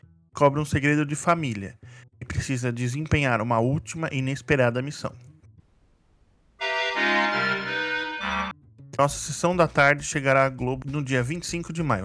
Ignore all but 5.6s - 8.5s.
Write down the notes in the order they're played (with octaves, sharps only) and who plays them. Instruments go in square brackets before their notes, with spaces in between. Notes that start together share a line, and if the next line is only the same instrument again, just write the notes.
[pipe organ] G4 B4 E5 F5 A#5
G#3 C#4 D#4 F4 D#5 F5
C3 G3 A#4 F6 A6
D#4 B4
D2 G3 D6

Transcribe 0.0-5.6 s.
cobre um segredo de família e precisa desempenhar uma última e inesperada missão.